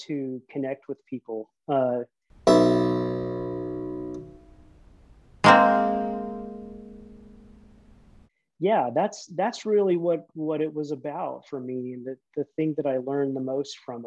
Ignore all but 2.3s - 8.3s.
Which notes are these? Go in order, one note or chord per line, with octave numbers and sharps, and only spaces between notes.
B1 E5
G#3 A#3 C4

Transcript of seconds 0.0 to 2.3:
to connect with people. Uh,